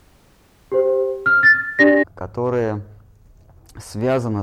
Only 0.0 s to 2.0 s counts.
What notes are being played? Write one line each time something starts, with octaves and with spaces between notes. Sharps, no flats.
G4 C5
F6
A6
D4 G4 D5 A#6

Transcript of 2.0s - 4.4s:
которое связано